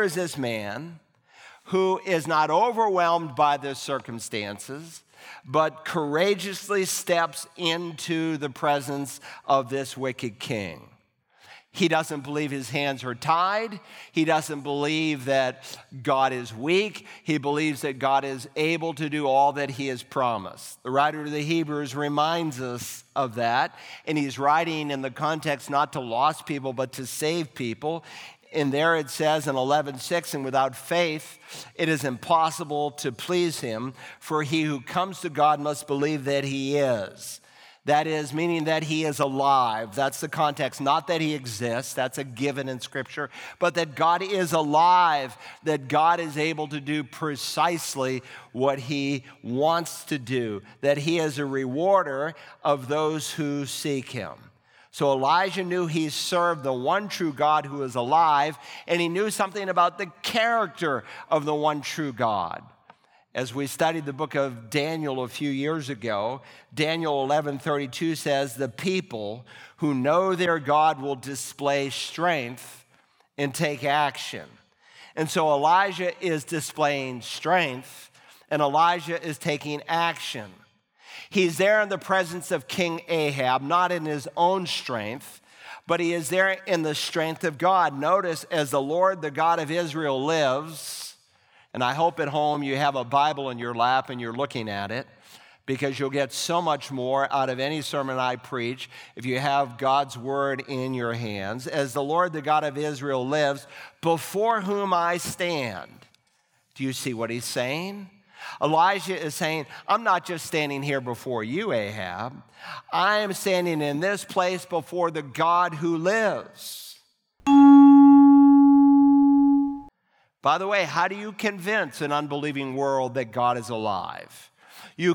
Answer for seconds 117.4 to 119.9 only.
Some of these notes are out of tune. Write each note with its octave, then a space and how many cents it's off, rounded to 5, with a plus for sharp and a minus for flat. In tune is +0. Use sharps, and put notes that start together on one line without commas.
C#4 +20 G#5 +20